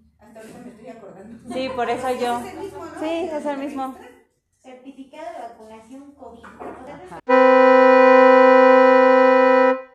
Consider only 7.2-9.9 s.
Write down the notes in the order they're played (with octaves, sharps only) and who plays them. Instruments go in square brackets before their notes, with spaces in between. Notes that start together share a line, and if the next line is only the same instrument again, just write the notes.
[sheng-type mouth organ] C4 B4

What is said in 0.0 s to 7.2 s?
Hasta ahorita me estoy acordando. Sí, por eso yo. Es el mismo, ¿no? Sí, es el mismo. Certificado de vacunación COVID. Para poder Ajá.